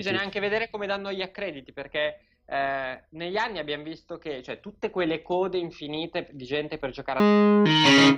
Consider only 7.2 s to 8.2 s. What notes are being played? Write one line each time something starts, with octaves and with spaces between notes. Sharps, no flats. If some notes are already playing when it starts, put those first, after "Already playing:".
Already playing: G#3
D#3
C#3
D#3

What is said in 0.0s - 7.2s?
Bisogna anche vedere come danno gli accrediti perché. Eh, negli anni abbiamo visto che cioè, tutte quelle code infinite di gente per giocare